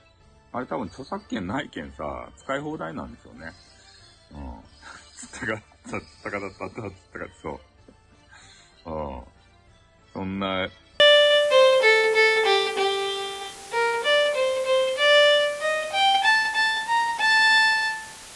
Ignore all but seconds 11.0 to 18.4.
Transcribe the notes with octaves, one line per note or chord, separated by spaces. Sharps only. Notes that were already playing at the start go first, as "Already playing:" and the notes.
Already playing: D5
C5
A4
A4
G4
G4
A#4
D5
C5
C5
D5
D#5
G5
A5
A5
A#5
A5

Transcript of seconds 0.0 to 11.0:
あれ多分著作権ないけんさ、使い放題なんですよね。うん。つったか、つったかだったったつったかそう。うん。そんな、